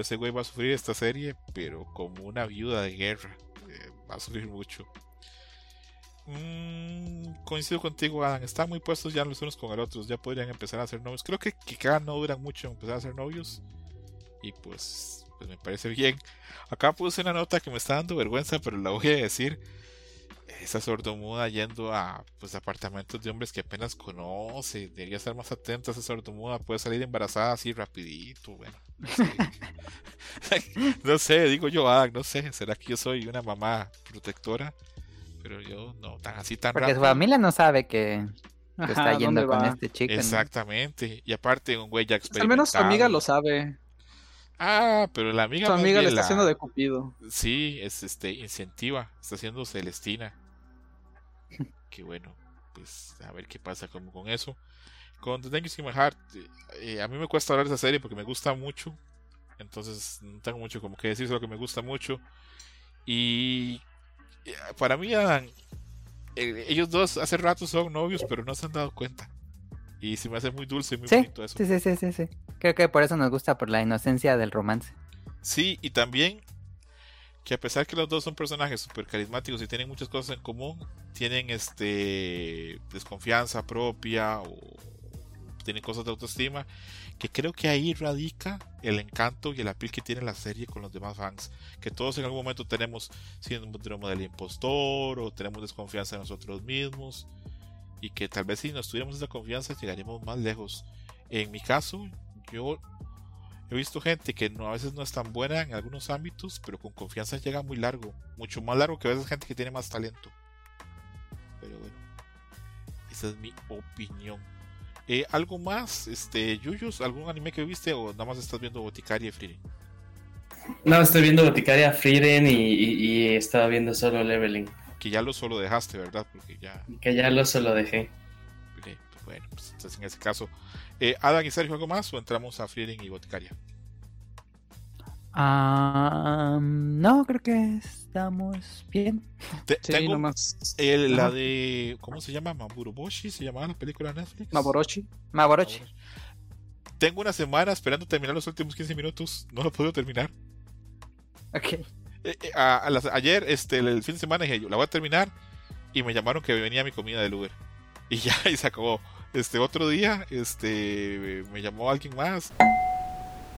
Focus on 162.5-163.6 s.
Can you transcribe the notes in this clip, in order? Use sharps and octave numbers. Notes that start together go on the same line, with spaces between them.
F#5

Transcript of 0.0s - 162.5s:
Ese güey va a sufrir esta serie, pero como una viuda de guerra. Eh, va a sufrir mucho. Mm, coincido contigo, Adam. Están muy puestos ya los unos con los otros. Ya podrían empezar a ser novios. Creo que, cada no duran mucho empezar a ser novios. Y pues, pues me parece bien. Acá puse una nota que me está dando vergüenza, pero la voy a decir. Esa sordomuda yendo a pues apartamentos de hombres que apenas conoce. Debería estar más atenta a esa sordomuda. Puede salir embarazada así rapidito. Bueno, no sé, digo yo, Adam, no sé. ¿Será que yo soy una mamá protectora? Pero yo no, tan así tan Porque su familia no sabe que, que Ajá, está ¿dónde yendo con va? este chico. ¿no? Exactamente. Y aparte, un güey ya Pues al menos su amiga lo sabe. Ah, pero la amiga Su amiga le está la- haciendo de cupido. Sí, es este incentiva, está haciendo Celestina. Qué bueno, pues a ver qué pasa con, con eso. Con The Thank You My Heart, eh, a mí me cuesta hablar de esa serie porque me gusta mucho. Entonces no tengo mucho como que decir, solo que me gusta mucho. Y para mí, Adam, eh, ellos dos hace rato son novios, pero no se han dado cuenta. Y se me hace muy dulce y muy Sí, bonito eso. sí, sí, sí, sí, sí. Creo que por eso nos gusta, por la inocencia del romance. Sí, y también que a pesar que los dos son personajes súper carismáticos y tienen muchas cosas en común, tienen este desconfianza propia o tienen cosas de autoestima, que creo que ahí radica el encanto y el appeal que tiene la serie con los demás fans, que todos en algún momento tenemos síndrome del impostor o tenemos desconfianza en nosotros mismos y que tal vez si nos tuviéramos esa confianza llegaríamos más lejos. En mi caso, yo He visto gente que no, a veces no es tan buena en algunos ámbitos, pero con confianza llega muy largo. Mucho más largo que a veces gente que tiene más talento. Pero bueno, esa es mi opinión. Eh, ¿Algo más, este, Yuyos? ¿Algún anime que viste o nada más estás viendo Boticaria y Frieren? No, estoy viendo Boticaria Frieren y, y, y estaba viendo solo Leveling. Que ya lo solo dejaste, ¿verdad? Porque ya, Que ya lo solo dejé. pues bueno, pues entonces en ese caso. Eh, Adam y Sergio, ¿algo más o entramos a Frieren y Boticaria? Ah, no, creo que estamos bien. Te- Sí, tengo nomás. el- la de, ¿cómo se llama? Maburoboshi, se llamaba la película de Netflix. Maborochi. Maborochi. Tengo una semana esperando terminar los últimos 15 minutos. No lo he podido terminar. Ok. Eh, eh, a- a las- ayer, este, el fin de semana, dije yo, la voy a terminar. Y me llamaron que venía mi comida del Uber. Y ya, y se acabó. Este, otro día, este, me llamó alguien más.